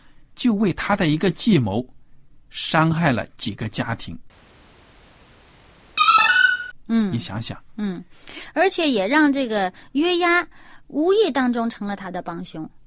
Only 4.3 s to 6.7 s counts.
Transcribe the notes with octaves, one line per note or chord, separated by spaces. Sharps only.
D#6
E6
A5
F#6